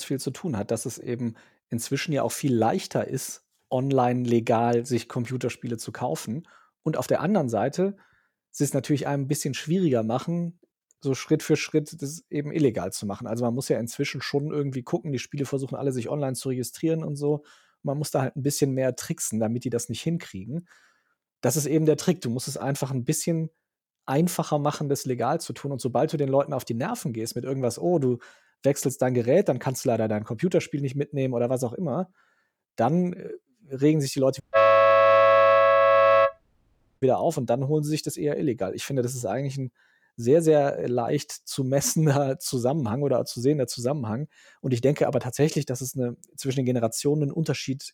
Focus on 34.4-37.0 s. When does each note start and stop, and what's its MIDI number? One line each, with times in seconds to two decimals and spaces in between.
34.54 36.25 73
34.54 36.25 76